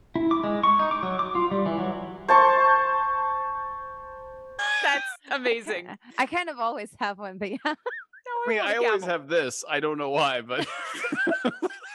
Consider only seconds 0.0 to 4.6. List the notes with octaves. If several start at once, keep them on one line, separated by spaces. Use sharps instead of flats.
E4
D6
G#3
C#6
D#4
D6
F#3
D6
F4
G3
E3
F#3
C5 A5 C#6